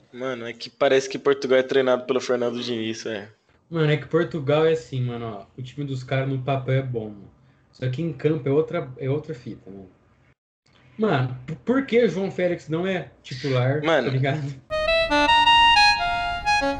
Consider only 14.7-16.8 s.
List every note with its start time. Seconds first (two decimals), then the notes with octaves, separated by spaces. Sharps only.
14.71 D#5
14.88 E5
15.10 D4
15.28 A#5
15.46 A#5
15.76 G#5
16.00 F5
16.46 G#5
16.61 C#4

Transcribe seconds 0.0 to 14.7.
Mano, é que parece que Portugal é treinado pelo Fernando Diniz, é. Mano, é que Portugal é assim, mano, ó. O time dos caras no papel é bom, mano. Só que em campo é outra, é outra fita, mano. Mano, por que João Félix não é titular? Mano, tá ligado?